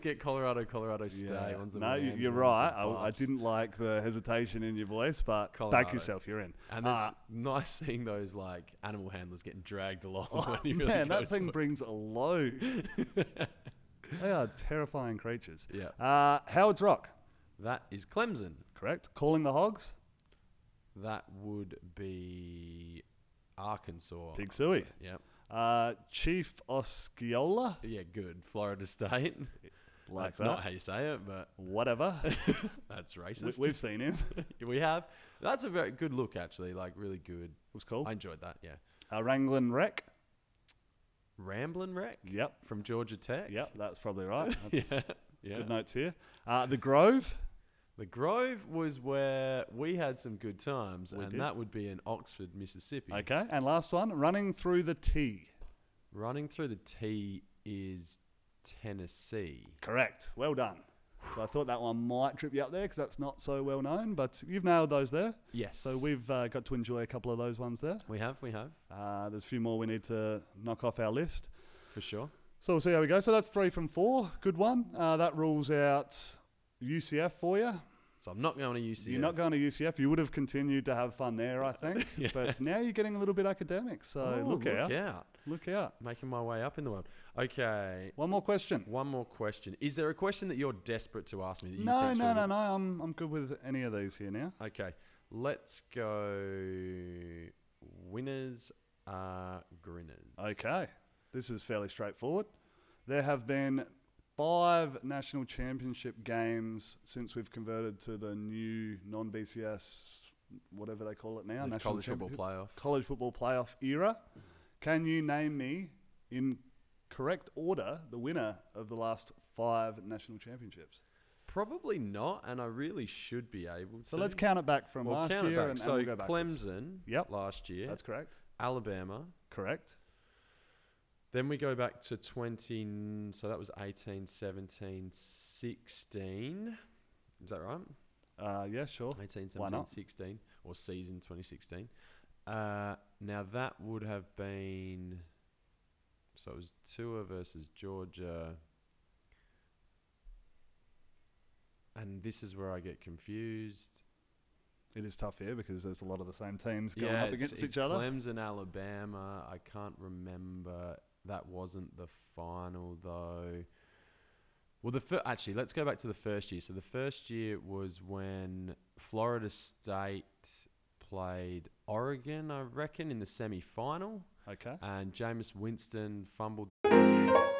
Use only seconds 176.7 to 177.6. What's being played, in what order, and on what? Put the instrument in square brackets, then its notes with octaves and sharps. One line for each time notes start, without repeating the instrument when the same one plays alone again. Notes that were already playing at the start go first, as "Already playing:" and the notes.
[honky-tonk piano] G#4
G#2 F3 C4 A#4
C5
C#5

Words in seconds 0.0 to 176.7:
get Colorado, Colorado State. Yeah. No, you, you're right. I, I didn't like the hesitation in your voice, but Colorado. back yourself. You're in. And it's Uh, nice seeing those like animal handlers getting dragged along. oh, when you really man, that thing to- brings a load. they are terrifying creatures. Yeah. Uh, Howard's Rock. That is Clemson. Correct. Calling the Hogs. That would be Arkansas. Big Suey. Yep. Uh, Chief Osceola. Yeah, good. Florida State. Like That's that. not how you say it, but Whatever. that's racist. we've seen him. We have. That's a very good look, actually. Like really good. It was cool. I enjoyed that. Yeah. Uh, Wrangling Wreck. Ramblin' Wreck. Yep. From Georgia Tech. Yep, that's probably right. That's, Yeah. Good notes here. Uh, the Grove. The Grove was where we had some good times, We and did. that would be in Oxford, Mississippi. Okay. And last one, running through the T. Running through the T is Tennessee. Correct. Well done. So I thought that one might trip you up there because that's not so well known, but you've nailed those there. Yes. So we've uh, got to enjoy a couple of those ones there. we have, we have, Uh, there's a few more we need to knock off our list. for sure. So we'll see how we go. So that's three from four. Good one. Uh, that rules out UCF for you. So I'm not going to UCF. You're not going to UCF. You would have continued to have fun there, I think. But now you're getting a little bit academic. So Oh, look, out. Look out. Look out. Making my way up in the world. Okay. One more question. One more question. Is there a question that you're desperate to ask me? That you No, no, no, no. I'm, I'm good with any of these here now. Okay, let's go. Winners are grinners. Okay. This is fairly straightforward. There have been five national championship games since we've converted to the new non BCS, whatever they call it now, The national college football playoff. college football playoff era. Can you name me in correct order the winner of the last five national championships? Probably not, and I really should be able to. So let's count it back from well, last year back. and, so and we'll. Clemson, Yep. last year. That's correct. Alabama. Correct. Then we go back to 20. So that was 18, 17, 16. Is that right? Uh, yeah, sure. 18, 17, 16, or season 2016. Uh, now that would have been. So it was Tua versus Georgia. And this is where I get confused. It is tough here because there's a lot of the same teams going yeah, up against it's each other. It's Clemson, Alabama. I can't remember. That wasn't the final though. Well, the fir- actually, let's go back to the first year. So the first year was when Florida State played Oregon, I reckon, in the semi-final, Okay. and Jameis Winston fumbled